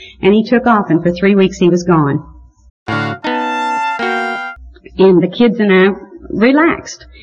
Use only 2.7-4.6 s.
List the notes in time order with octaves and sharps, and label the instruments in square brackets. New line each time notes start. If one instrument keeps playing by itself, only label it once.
[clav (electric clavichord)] A2 D3 [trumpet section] F#4 F5
[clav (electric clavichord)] B3 D#4 [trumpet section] C#4 F5 A5
[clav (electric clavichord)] A#3 F#4 [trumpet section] B3 F5 G5